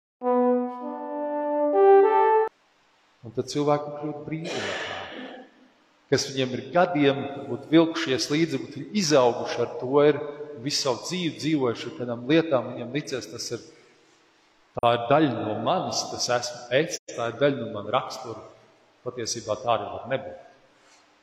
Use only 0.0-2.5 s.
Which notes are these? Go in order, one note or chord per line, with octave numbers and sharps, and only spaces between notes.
B3
D4
G4
A4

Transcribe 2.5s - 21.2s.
Un tad cilvēku kļūt tā. Kas viņiem ir gadiem, vilkušies līdzi, būt izauguši ar to, ir visu savu dzīvi dzīvojuši ar kādām lietām, viņam licies, tas ir, ir daļa no manis, tas esmu es, tā ir daļa no manas rakstura. Patiesībā tā arī var nebūt.